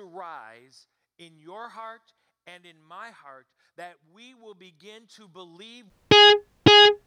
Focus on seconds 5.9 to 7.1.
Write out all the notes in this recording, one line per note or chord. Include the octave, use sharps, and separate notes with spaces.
G#4
G#4